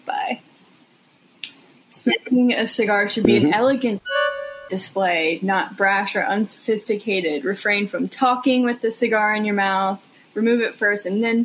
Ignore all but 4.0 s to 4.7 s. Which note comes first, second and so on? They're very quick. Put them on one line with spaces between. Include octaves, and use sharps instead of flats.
F#6 C#5 D5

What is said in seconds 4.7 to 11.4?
display, not brash or unsophisticated. Refrain from talking with the cigar in your mouth. Remove it first and then